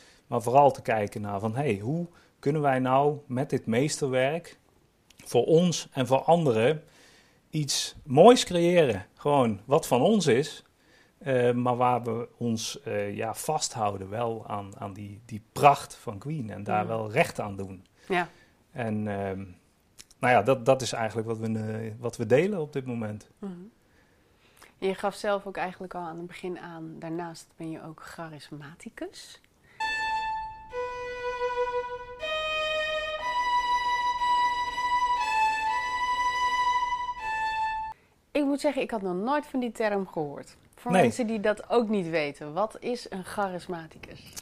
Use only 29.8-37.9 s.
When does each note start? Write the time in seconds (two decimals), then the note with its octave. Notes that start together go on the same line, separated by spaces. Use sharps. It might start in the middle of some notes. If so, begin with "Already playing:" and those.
Already playing: A5
30.72 B4
32.21 D#5
33.21 B5
34.20 B5
34.71 B5
35.20 A5
35.70 B5
37.19 A5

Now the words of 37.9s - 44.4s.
Ik moet zeggen, ik had nog nooit van die term gehoord. Voor Nee. mensen die dat ook niet weten, wat is een charismaticus?